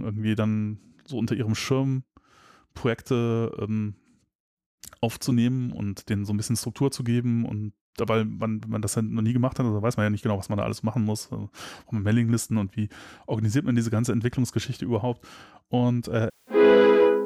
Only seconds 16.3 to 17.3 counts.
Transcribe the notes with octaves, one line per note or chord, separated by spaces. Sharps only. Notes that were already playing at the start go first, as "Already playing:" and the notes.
G#3 C4 E4 G#4 B4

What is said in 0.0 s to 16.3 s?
irgendwie dann so unter ihrem Schirm Projekte ähm, aufzunehmen und denen so ein bisschen Struktur zu geben und weil man, man das noch nie gemacht hat, also weiß man ja nicht genau, was man da alles machen muss, also Mailinglisten und wie organisiert man diese ganze Entwicklungsgeschichte überhaupt. Und äh, er